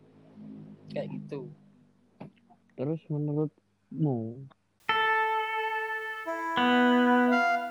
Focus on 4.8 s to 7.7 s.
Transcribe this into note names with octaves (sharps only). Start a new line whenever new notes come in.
A4
E4
B3
F5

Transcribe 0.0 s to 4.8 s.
kayak gitu. Terus menurutmu,